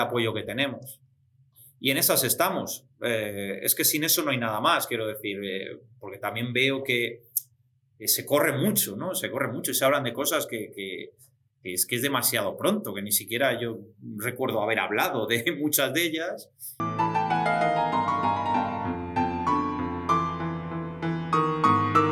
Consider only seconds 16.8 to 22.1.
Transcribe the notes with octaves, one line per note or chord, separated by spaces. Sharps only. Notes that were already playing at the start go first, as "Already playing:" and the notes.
Already playing: A2 E3 D6
E3 A5 B5
G5 A5
E3 F#5 G#5
D#5 F5
D#3 D#5 F5
G#5 A#5
G2 A#5 C6
B5 C#6
G2 G#5 A#5
B5
A#5
G2 G5 A5
F2
F2 G5 A5
D3 B5 C#6
F2
E3 C6 D6
E3
E3
E3
D#3 C#6 D#6
G#2 C#6 D#6
D#3 D6 E6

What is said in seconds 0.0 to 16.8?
de apoyo que tenemos. Y en esas estamos. Eh, es que sin eso no hay nada más, quiero decir, eh, porque también veo que, se corre mucho, ¿no? Se corre mucho y se hablan de cosas que es que es demasiado pronto, que ni siquiera yo recuerdo haber hablado de muchas de ellas,